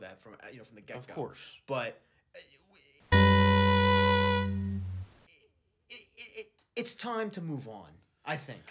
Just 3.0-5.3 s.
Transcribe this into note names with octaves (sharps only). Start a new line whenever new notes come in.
F#2 G3 B4 A#6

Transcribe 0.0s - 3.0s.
that from you know from the get go. Of course. but uh,